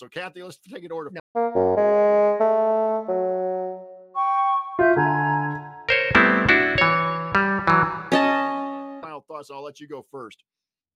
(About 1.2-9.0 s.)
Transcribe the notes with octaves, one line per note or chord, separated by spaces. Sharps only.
A#3
F#2
G#3
A3
F#3
G5 C#6
F4 E5 G6
D3 G#5 A#5 G#6
A#4 C5 C#5
G3 A3 B3 C4 E4
D4 E4 F#4
E3 C#5
G3
E3 F#3
C#4 D#5 A5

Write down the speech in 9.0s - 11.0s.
final thoughts. I'll let you go first.